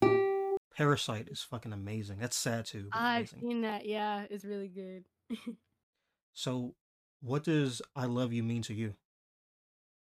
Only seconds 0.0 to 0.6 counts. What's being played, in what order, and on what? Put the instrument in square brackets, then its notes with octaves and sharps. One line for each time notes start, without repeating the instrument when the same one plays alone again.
[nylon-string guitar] G4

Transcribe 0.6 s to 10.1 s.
Parasite is fucking amazing. That's sad too, but I've amazing. seen that. Yeah, it's really good. So, what does "I love you" mean to you?